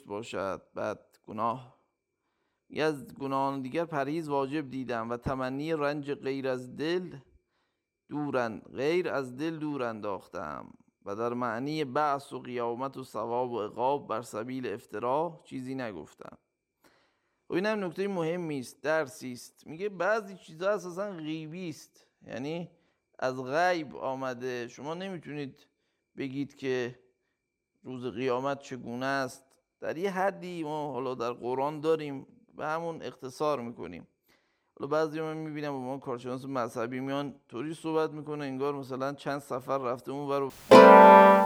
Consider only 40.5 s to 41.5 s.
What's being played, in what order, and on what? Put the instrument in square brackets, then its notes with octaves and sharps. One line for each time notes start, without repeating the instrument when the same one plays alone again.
[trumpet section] G3 [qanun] A3 A#4 B4 [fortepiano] C4 [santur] G5 A5